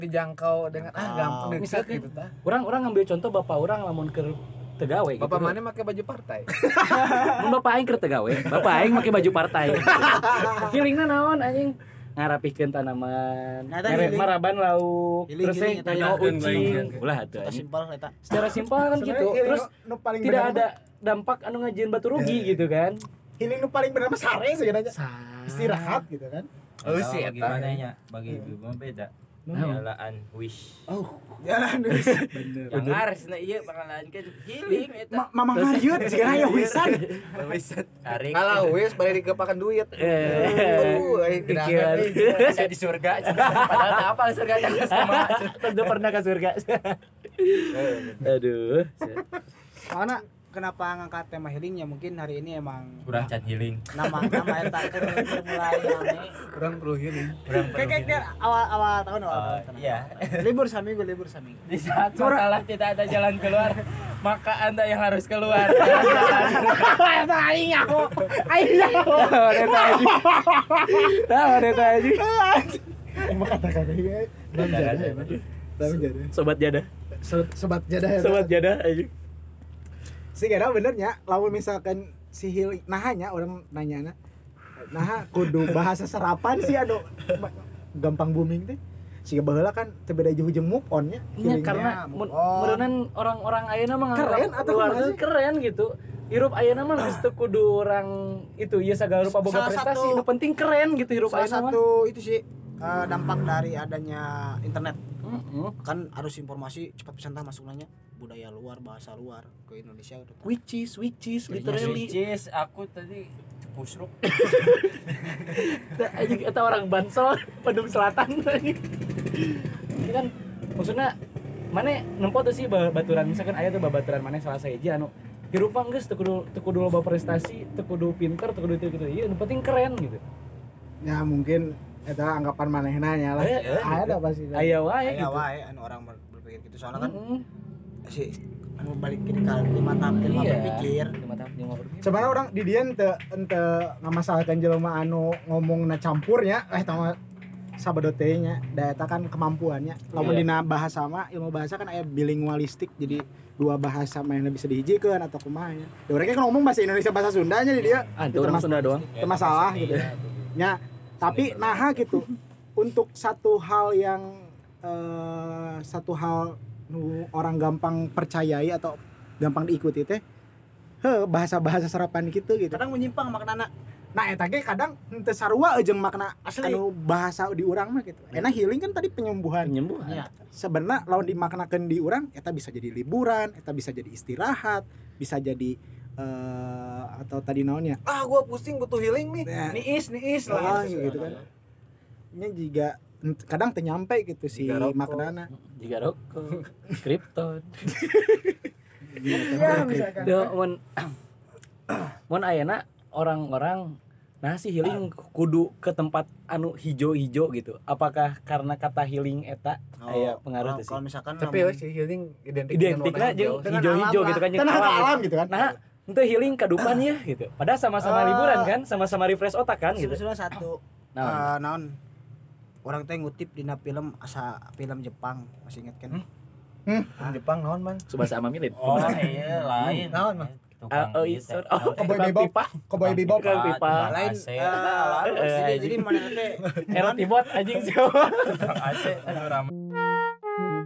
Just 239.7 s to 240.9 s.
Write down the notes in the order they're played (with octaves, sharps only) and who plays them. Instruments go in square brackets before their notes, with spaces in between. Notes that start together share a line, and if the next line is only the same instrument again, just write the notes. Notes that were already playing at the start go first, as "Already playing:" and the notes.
Already playing: [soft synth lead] F3
[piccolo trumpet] A#4
G#4
[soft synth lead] F#3
D#3